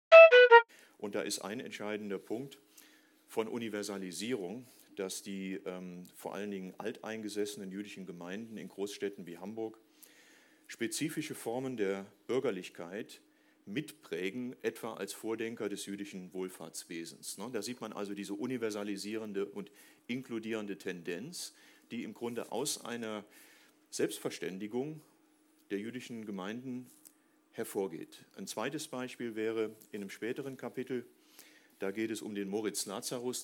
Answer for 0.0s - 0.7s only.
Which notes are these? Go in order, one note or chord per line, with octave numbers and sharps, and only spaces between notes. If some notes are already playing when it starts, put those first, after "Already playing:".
E5
B4
A#4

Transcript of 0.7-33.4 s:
Und da ist ein entscheidender Punkt von Universalisierung, dass die ähm, vor allen Dingen alteingesessenen jüdischen Gemeinden in Großstädten wie Hamburg spezifische Formen der Bürgerlichkeit mitprägen, etwa als Vordenker des jüdischen Wohlfahrtswesens. Ne? Da sieht man also diese universalisierende und inkludierende Tendenz, die im Grunde aus einer Selbstverständigung der jüdischen Gemeinden hervorgeht. Ein zweites Beispiel wäre in einem späteren Kapitel, da geht es um den Moritz Lazarus,